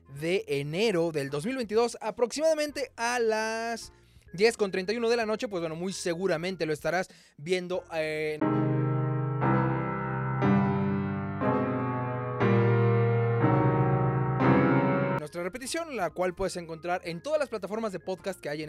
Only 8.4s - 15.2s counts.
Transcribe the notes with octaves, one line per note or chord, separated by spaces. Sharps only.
C3 D#3 G#3
C2 C3 E3 G3
G2 D3 G3
B2 G#3 C4
A#2 G3 A#3
C#2 C3 D#3 F#3
F#2 C#3 E3 G3 C4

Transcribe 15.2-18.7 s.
nuestra repetición, la cual puedes encontrar en todas las plataformas de podcast que hay en